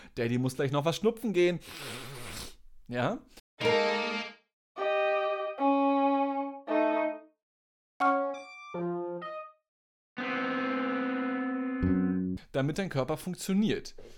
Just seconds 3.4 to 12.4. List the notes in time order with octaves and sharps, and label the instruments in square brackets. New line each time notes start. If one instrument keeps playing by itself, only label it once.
[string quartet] G#3 A4 D#5 [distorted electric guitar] A#3 [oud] D#4 A#4
[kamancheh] G4 D#5
C#4
A3 D#4
[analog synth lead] C#4 [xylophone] F#5 C#6 F6
[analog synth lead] D6
F3
D#5
[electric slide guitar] B3 C4
[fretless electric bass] F#2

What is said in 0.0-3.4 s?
Daddy muss gleich noch was schnupfen gehen. Ja,